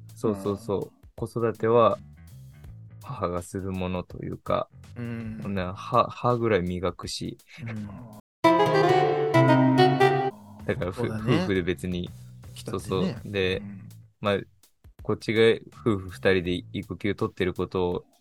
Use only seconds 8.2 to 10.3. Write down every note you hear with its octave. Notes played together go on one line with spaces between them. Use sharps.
F3 E4
G#4
D#3
G4
F4
D3 F#4
C3 E4
D#4
C#3 F#4
C#3 G4